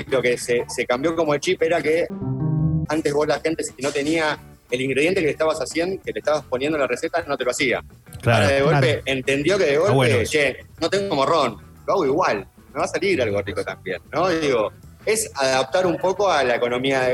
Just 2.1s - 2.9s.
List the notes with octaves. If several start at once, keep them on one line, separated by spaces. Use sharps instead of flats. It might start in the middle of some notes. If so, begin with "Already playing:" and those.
Already playing: G3
C3
D#3
E2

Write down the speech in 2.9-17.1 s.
antes vos la gente si no tenía el ingrediente que le estabas haciendo, que le estabas poniendo en la receta, no te lo hacía. Claro, Ahora de golpe claro. entendió que de golpe, bueno eso. che, no tengo morrón, lo hago igual, me va a salir algo rico también, ¿no? Digo, es adaptar un poco a la economía de